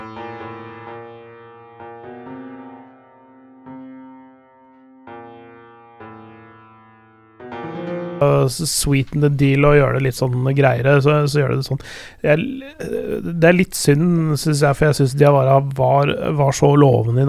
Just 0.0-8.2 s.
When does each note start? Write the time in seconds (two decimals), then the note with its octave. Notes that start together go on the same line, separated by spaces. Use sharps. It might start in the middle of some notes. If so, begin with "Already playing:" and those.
Already playing: A2
0.16 A#2
0.40 A2
0.87 A#2
1.80 A#2
2.03 B2
2.26 C3
3.66 C3
5.07 A#2
6.00 A2
7.40 B2
7.52 A#2
7.63 E3
7.75 F3
7.87 F3